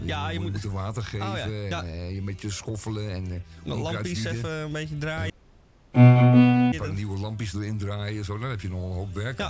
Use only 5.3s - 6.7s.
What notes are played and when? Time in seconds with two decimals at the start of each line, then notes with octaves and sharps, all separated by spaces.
5.96 B2
6.34 B3